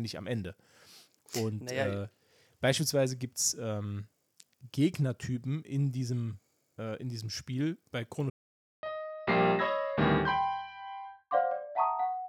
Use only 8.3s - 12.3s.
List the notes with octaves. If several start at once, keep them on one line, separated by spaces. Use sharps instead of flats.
D#5
A#1 G3 A#3 G4 A#6 C7
C#5 D#5 B5 E6 G#6 A#6
D2 A2 D#3 G3 B3
G5 B5 C6 G6
C5 D5 F5 F#5 C6 D6
D5
E5 F#5 A5 A#5 C#6 D#6
F#5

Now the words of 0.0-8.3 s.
nicht am Ende. Und Naja, äh, beispielsweise gibt es ähm, Gegnertypen in diesem, äh, in diesem Spiel bei Chrono